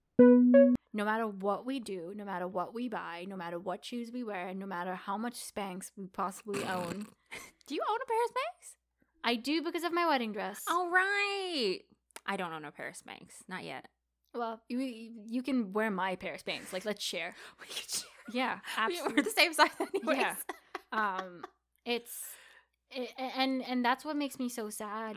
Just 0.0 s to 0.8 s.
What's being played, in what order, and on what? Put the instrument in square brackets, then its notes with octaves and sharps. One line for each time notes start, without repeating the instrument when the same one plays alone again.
[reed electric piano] B3 [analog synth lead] B4
[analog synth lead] C#5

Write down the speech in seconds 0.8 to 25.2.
No matter what we do, no matter what we buy, no matter what shoes we wear, no matter how much Spanx we possibly own, Do you own a pair of Spanx? I do because of my wedding dress. All right. I don't own a pair of Spanx. Not yet. Well, you you can wear my pair of Spanx. Like, let's share. We could share. Yeah, We're the same size anyways. Yeah. um, it's it, and and that's what makes me so sad.